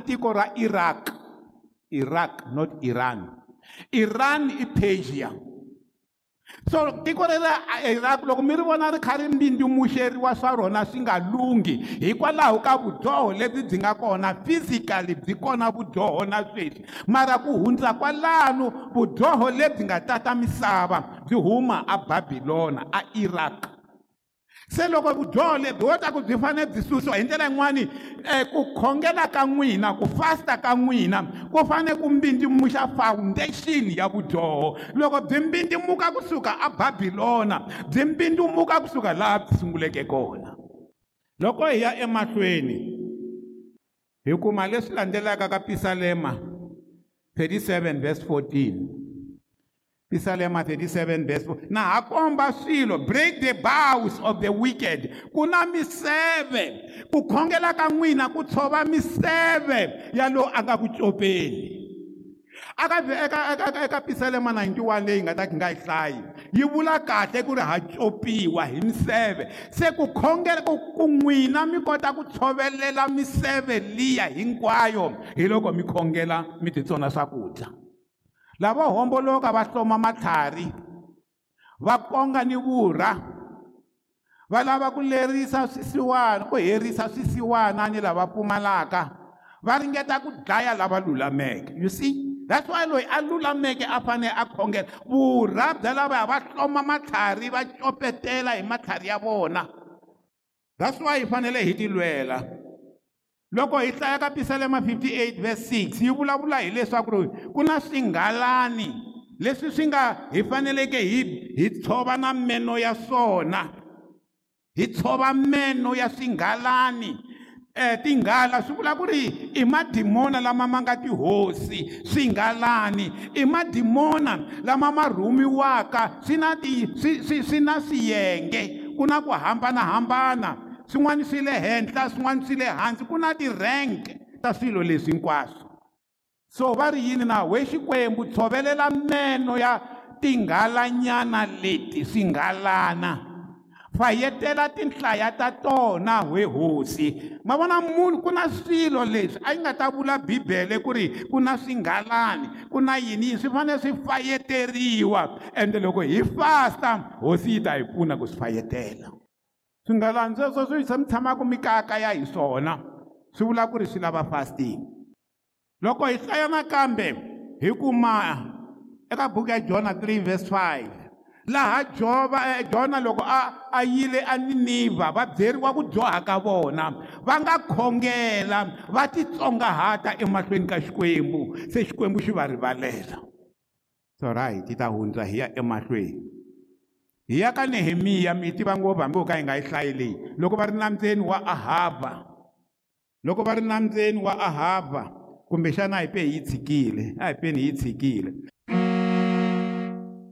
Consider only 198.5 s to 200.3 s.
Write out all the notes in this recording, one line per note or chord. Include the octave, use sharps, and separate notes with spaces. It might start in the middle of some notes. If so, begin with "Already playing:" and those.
F#3 A#3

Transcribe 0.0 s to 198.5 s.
tiko ra iraq. Iraq not iran. Iran i persia so tiko rera iraq loko mi ri vona ri kha ri mbindumuxeriwa swa rona swi nga lunghi hikwalaho ka vudyoho lebyi byi nga kona physically byi kona vudyoho na sweswi. Mara ku hundza kwalano vudyoho lebyi nga tata misava byi huma ababhilona a iraq se loko vudyoho lebyi wo ta ku byi fanele byi susiwa hi ndlela yin'wani um ku khongela ka n'wina ku fasta ka n'wina ku fanele ku mbindzimuxa foundation ya vudyoho. Loko byi mbindzimuka kusuka ababhilona byi mbindzimuka kusuka laha byi sunguleke kona. Loko hi ya emahlweni hi kuma leswi landzelaka ka pisalema 37 verse 14 Psalm 37 verse 4 na ha komba swilo break the bows of the wicked. Ku na miseve ku khongela ka n'wina ku tshova miseve ya lowu a nga ku copeni aka eka eka eka pisalema 91 leyi nga ta ki nga yi hlayi yi vula kahle ku ri ha copiwa hi miseve se ku khongela ku ku n'wina mi kota ku tshovelela miseve liya hinkwayo. Hi loko mi khongela mi titsona swakudya lava homboloka va hloma matlhari va konga ni vurha va lava ku lerisa swisiwana ku herisa swisiwana ni lava pfumalaka va ringeta ku dlaya lava lulameke. You see that's why loyi a lulameke a fanele a khongela vurha bya lavaya va hloma matlhari va copetela hi matlhari ya vona. That's why hi fanele hi tilwela loko hi hlaya ka pisalema 58 verse 6 yi vulavula hi leswaku ri ku na swinghalani leswi swi nga hi faneleke hi hi tshova na meno ya swona. Hi tshova meno ya swinghalani. Eh tinghala swi vula ku ri i madimona lama ma nga tihosi swinghalani. I madimona lama ma rhumiwaka swi na ti swi swi na swiyenge ku na ku hambanahambana. Swin'wana swi le henhla swin'wana swi le hansi ku na ti-rank ta swilo leswi hinkwaswo. So va ri yini na? We xikwembu tshovelela meno ya tinghalanyana leti swinghalana fayetela tinhlaya ta tona we hosi. Ma vona munhu ku na swilo leswi a yi nga ta vula bibele ku ri ku na swinghalani ku na yini swi fanele swi fayeteriwa. Ende loko hi fasta hosi yi ta hi pfuna ku swi fayetela. Swinghalani sweswo swi mi tshamaka mikaka ya hi swona swi vula ku ri swi lava fasting. Loko hi hlaya nakambe hi kuma eka buku ya jona 3 verse 5 laha jova jona loko a a yile aniniva va byeriwa ku dyoha ka vona. Va nga khongela va titsongahata emahlweni ka xikwembu. Se xikwembu xi va rivalela. So right yi ta hundza hi ya emahlweni. Hi ya ka nehemiya mi tiva ngopfu hambi ko ka hi nga yi hlayi leyi loko va ri nambyeni wa ahava loko va ri nambyeni wa ahava kumbexana hi pe hi yi tshikile a hi peni hi yi tshikile